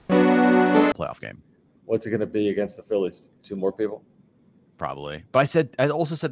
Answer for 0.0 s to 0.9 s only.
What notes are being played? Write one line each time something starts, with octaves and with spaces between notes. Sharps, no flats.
F#3 B3 D4 F#4
G#3 D4 A4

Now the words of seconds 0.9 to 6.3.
playoff game, What's it going to be against the Phillies? Two more people. Probably. But I said, I also said